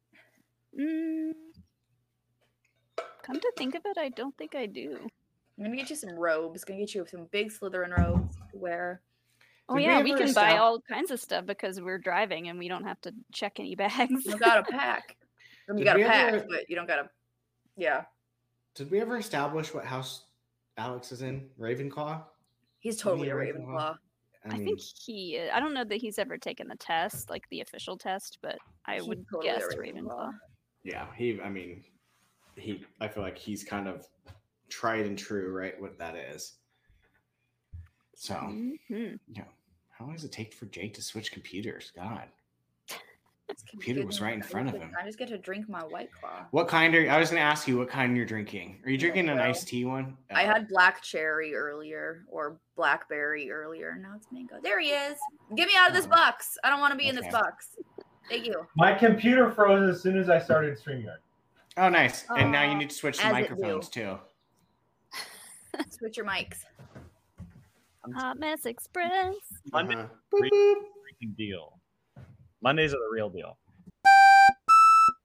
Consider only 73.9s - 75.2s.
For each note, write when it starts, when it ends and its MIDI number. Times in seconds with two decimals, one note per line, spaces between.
74.05 74.48 79
74.69 75.08 88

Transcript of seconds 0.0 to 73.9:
Mm, come to think of it, I don't think I do. I'm gonna get you some robes. Gonna get you some big Slytherin robes to wear. Oh Did yeah, we, ever can buy all kinds of stuff because we're driving and we don't have to check any bags. You got a pack. I mean, you Did got we a pack, ever- but you don't got a. Yeah, Did we ever establish what house Alex is in? Ravenclaw? he's totally a Yeah, Ravenclaw. I think he. I don't know that he's ever taken the test, like the official test, but I would totally guess Ravenclaw. Ravenclaw. Yeah, he. I mean, he. I feel like he's kind of tried and true, right? What that is. So, Mhm. how long does it take for Jake to switch computers? God, This Computer was right in front of him. I just get to drink my white claw. what kind are? I was going to ask you what kind you're drinking. Are you drinking an Mango. iced tea one? I Oh, had black cherry earlier or blackberry earlier. Now it's mango. There he is. Get me out of this Oh. box. I don't want to be in this box. Thank you. My computer froze as soon as I started StreamYard. Oh, nice. and now you need to switch the microphones too. Switch your mics. Hot Mess Express. Uh-huh. Boop, boop. freaking deal. Mondays are the real deal.